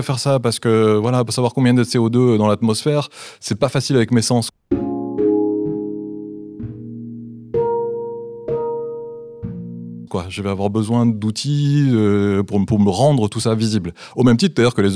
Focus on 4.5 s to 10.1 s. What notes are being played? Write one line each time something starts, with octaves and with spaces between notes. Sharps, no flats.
A#2 G#3 C#4 F4
D#4 G#4
D#3 G#3
A#2 A#3
C#3 G#3 F4 A#4
C#3 A#3 A#4 D#5
A#2 F3 A#3